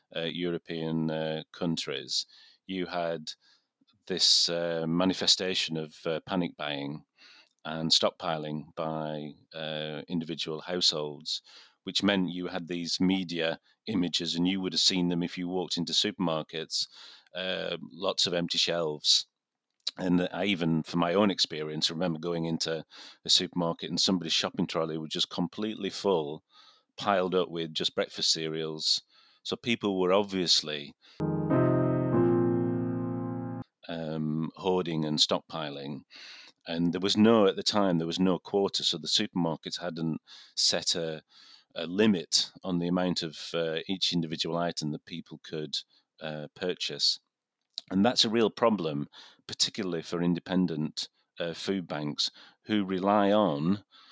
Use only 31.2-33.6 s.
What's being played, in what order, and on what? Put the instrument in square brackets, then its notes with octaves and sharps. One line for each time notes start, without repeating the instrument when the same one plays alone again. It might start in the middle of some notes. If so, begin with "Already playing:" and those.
Already playing: [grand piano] F2 D#3 G#3
C3 F3 C4 D#4
A#2 F3 C4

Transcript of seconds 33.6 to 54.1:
um, hoarding and stockpiling. And there was no, at the time, there was no quota. So the supermarkets hadn't set a, a limit on the amount of uh, each individual item that people could uh, purchase. And that's a real problem, particularly for independent uh, food banks who rely on